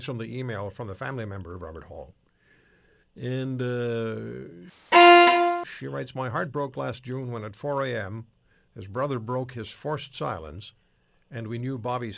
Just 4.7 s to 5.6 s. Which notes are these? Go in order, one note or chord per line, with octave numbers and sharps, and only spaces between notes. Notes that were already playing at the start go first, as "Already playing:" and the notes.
F4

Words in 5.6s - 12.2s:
she writes My heart broke last June when at 4 a.m. his brother broke his forced silence, and we knew Bobby's